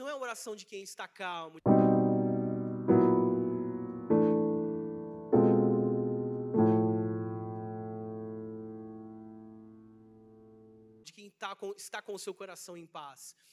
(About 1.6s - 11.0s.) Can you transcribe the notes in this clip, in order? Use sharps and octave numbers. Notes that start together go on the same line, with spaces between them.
B2 G3 C4 D#4
A#2 F#3 B3 E4
E3 A3 D4
B2 G#3 C4 F4 A4
A2 F3 A3